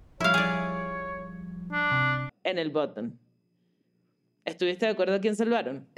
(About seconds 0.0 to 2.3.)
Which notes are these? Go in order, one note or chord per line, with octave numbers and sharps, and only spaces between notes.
F3 G3 E4 C#5 F5
G#4 D5
D4
C3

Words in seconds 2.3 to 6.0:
en el bottom. ¿Estuviste de acuerdo a quién salvaron?